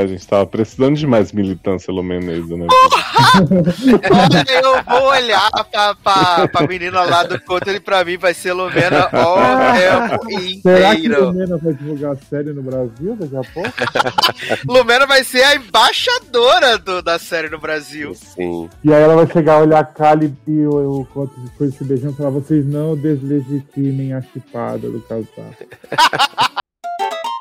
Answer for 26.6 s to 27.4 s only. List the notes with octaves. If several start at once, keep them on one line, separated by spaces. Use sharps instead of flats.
F5
G4 A4 C#5 G5
C#5 E5 D#6
A#5 C6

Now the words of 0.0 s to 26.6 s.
A gente tava precisando de mais militância lumenesa, né? Olha, eu vou olhar pra, pra, pra menina lá do contra e pra mim vai ser Lumena o tempo Será que inteiro. Lumena vai divulgar a série no Brasil daqui a pouco? Lumena vai vai ser a embaixadora do- da série no Brasil. Sim. E aí ela vai chegar, olhar a Kali e o, o Coto depois se beijando e falar: vocês não deslegitimem a chipada do casal.